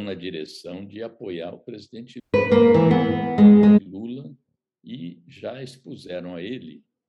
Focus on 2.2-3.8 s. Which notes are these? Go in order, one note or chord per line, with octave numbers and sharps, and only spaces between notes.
B4
A#3
E3
B3
G#3
G#3